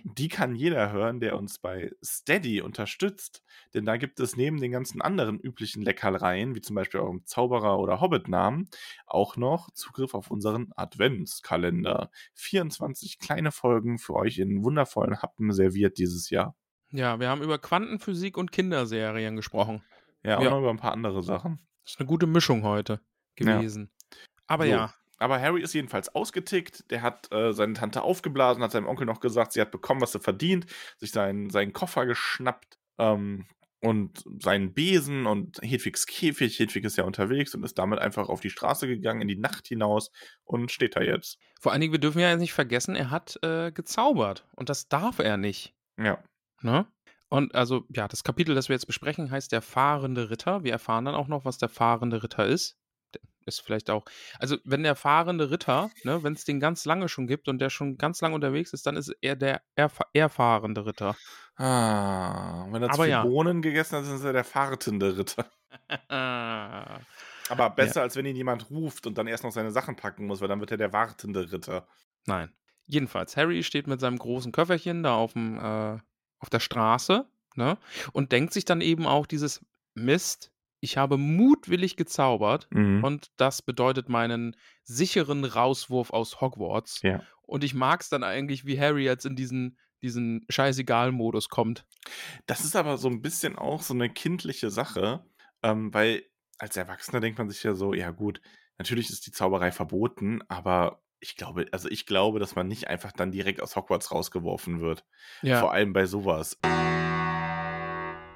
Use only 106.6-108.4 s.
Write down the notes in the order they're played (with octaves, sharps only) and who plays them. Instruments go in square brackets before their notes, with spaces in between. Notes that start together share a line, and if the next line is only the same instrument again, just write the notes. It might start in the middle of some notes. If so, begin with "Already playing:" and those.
[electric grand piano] E2 F#4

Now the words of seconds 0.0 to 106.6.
Die kann jeder hören, der uns bei Steady unterstützt. Denn da gibt es neben den ganzen anderen üblichen Leckereien, wie zum Beispiel eurem Zauberer- oder Hobbit-Namen, auch noch Zugriff auf unseren Adventskalender. 24 kleine Folgen für euch in wundervollen Happen serviert dieses Jahr. Ja, wir haben über Quantenphysik und Kinderserien gesprochen. Ja, auch Ja. noch über ein paar andere Sachen. Das ist eine gute Mischung heute gewesen. Aber So. ja, Aber Harry ist jedenfalls ausgetickt. Der hat äh, seine Tante aufgeblasen, hat seinem Onkel noch gesagt, sie hat bekommen, was sie verdient, sich seinen, seinen Koffer geschnappt ähm, und seinen Besen und Hedwigs Käfig. Hedwig ist ja unterwegs und ist damit einfach auf die Straße gegangen, in die Nacht hinaus und steht da jetzt. vor allen Dingen, wir dürfen ja jetzt nicht vergessen, er hat äh, gezaubert. Und das darf er nicht. Ja. Ne? Und also, ja, das Kapitel, das wir jetzt besprechen, heißt der fahrende Ritter. Wir erfahren dann auch noch, was der fahrende Ritter ist. Ist vielleicht auch, also wenn der fahrende Ritter, ne, wenn es den ganz lange schon gibt und der schon ganz lange unterwegs ist, dann ist er der erf erfahrende Ritter. Ah, wenn er zu Aber viel ja. Bohnen gegessen hat, ist er der fahrtende Ritter. Aber besser, als wenn ihn jemand ruft und dann erst noch seine Sachen packen muss, weil dann wird er der wartende Ritter. Nein. Jedenfalls, Harry steht mit seinem großen Köfferchen da auf, dem, äh, auf der Straße ne, und denkt sich dann eben auch dieses Mist, ich habe mutwillig gezaubert Mhm. und das bedeutet meinen sicheren Rauswurf aus Hogwarts. Ja. Und ich mag es dann eigentlich, wie Harry jetzt in diesen, diesen Scheißegal-Modus kommt. Das ist aber so ein bisschen auch so eine kindliche Sache, ähm, weil als Erwachsener denkt man sich ja so, ja gut, natürlich ist die Zauberei verboten, aber ich glaube, also ich glaube, dass man nicht einfach dann direkt aus Hogwarts rausgeworfen wird. Vor allem bei sowas.